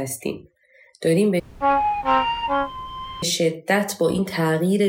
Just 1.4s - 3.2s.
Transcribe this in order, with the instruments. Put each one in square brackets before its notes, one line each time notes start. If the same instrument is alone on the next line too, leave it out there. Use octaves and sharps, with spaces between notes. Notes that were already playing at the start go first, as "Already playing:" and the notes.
[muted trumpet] C#4 [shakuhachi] G#5
[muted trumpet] C4 [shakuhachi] A#5
[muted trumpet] C#4 [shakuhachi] C6